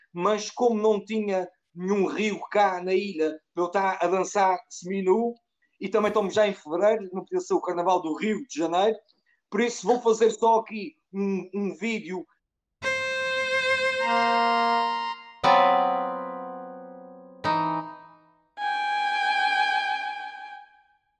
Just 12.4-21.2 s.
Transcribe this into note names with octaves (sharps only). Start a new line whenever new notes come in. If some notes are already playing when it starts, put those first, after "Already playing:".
C5
A#3 A#5 C6
F#3 B3 C4 F4 B4 D5
E3 D#4
G5 G#5